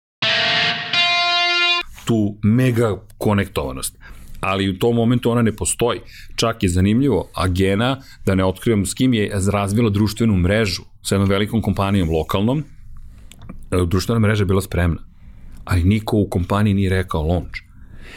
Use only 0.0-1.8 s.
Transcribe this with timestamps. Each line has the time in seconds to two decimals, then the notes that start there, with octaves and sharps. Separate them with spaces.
0.24 A3 A#3
0.94 F4